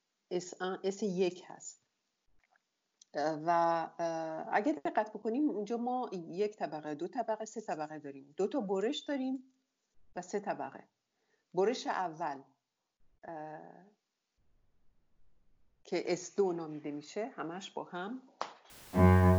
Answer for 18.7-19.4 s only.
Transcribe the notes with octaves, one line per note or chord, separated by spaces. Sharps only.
F#2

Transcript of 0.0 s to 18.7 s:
S S یک هست. و اگر دقت بکنیم اونجا ما یک طبقه دو طبقه سه طبقه داریم. دو تا برش داریم و سه طبقه. برش اول که استو نامیده میشه همش با هم.